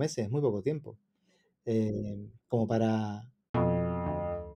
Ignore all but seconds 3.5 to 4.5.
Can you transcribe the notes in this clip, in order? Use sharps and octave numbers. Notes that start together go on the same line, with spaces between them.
F2 B2
D2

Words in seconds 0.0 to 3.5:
meses, muy poco tiempo. Eh, como para...